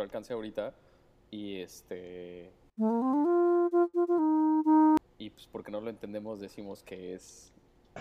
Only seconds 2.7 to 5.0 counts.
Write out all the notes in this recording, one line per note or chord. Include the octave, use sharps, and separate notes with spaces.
A3
A#3
C4
D4
F4
F4
F4
F4
D#4
D#4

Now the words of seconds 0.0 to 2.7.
alcance ahorita. Y este.